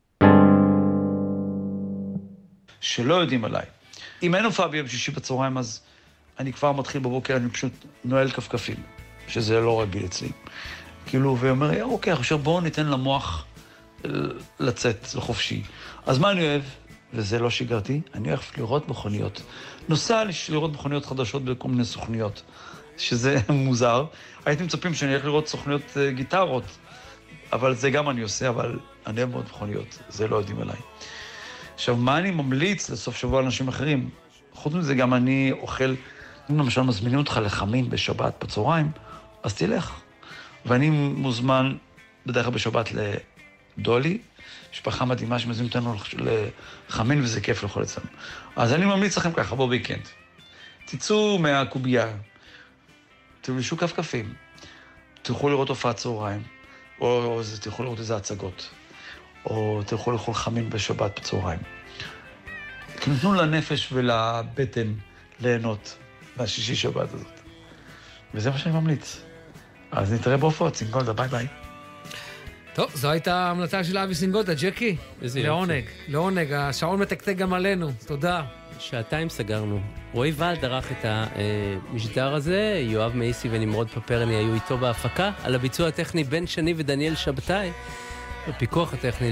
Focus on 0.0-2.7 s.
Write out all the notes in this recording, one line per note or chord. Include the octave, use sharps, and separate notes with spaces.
G2 D3 G#3 C4 G#5 A5